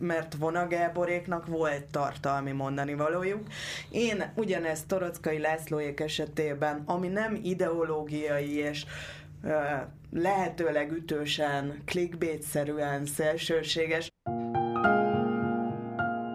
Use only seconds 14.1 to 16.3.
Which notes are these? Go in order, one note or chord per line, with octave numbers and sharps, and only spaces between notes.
A#2 F5
A#2 G5
D#6
G#3 F5 F6
A#2
A#2
A#2
A#2 F5 F6